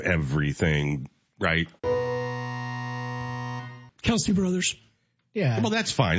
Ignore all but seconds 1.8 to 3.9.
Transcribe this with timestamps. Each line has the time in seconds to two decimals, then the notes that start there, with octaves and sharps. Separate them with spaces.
1.84 B2 B4 A#5 C6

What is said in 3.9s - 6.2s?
Kelce brothers. Yeah. Well, that's fine.